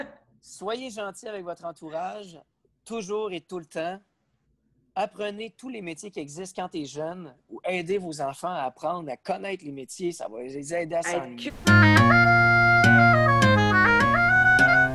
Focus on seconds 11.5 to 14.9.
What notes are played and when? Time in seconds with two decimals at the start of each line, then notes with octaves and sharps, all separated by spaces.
11.67 G#2 F4
11.82 D#4
11.97 A#2 C#5
12.11 F5
12.26 F5
12.84 A#2 F#5
12.99 F5
13.13 D#5
13.28 C#5
13.42 G#2 C5
13.56 G#4
13.72 F#4
13.86 A#4
14.00 A#2 C#5
14.15 F5
14.30 F#5
14.44 F#5
14.59 C3 F#5
14.67 F5
14.74 F#5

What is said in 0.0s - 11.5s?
soyez gentil avec votre entourage, toujours et tout le temps. Apprenez tous les métiers qui existent quand tu es jeune ou aidez vos enfants à apprendre à connaître les métiers. Ça va les aider à s'ennuyer.